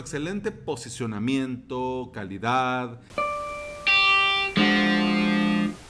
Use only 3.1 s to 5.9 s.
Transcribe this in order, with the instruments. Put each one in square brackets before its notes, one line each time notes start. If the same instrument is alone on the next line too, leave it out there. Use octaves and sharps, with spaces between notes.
[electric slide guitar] D5
[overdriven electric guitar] G4
[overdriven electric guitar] F3 [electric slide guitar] G#3 D4 F#4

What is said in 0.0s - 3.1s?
excelente posicionamiento, calidad